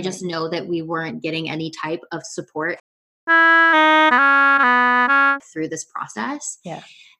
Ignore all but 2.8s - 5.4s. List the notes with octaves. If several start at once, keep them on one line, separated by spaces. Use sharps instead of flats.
E4
D#4
B3
C#4
C#4
B3
C#4